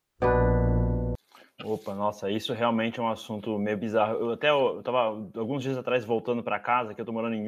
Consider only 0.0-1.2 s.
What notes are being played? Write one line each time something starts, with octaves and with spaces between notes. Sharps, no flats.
A#1 B2 D4 B4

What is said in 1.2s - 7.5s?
Opa, nossa, isso realmente é um assunto meio bizarro. Eu até eu estava alguns dias atrás voltando para casa, que eu estou morando em